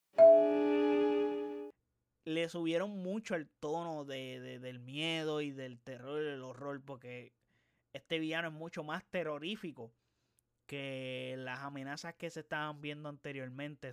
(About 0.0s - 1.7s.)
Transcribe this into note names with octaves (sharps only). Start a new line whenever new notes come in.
D4 G#4 E5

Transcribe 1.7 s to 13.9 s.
Le subieron mucho el tono de, del miedo y del terror y del horror, porque este villano es mucho más terrorífico que las amenazas que se estaban viendo anteriormente.